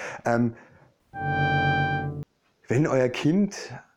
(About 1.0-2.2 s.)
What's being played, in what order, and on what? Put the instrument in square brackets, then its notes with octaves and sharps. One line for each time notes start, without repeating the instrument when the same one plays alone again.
[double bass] F#1 D3 [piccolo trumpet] G5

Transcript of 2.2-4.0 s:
wenn euer Kind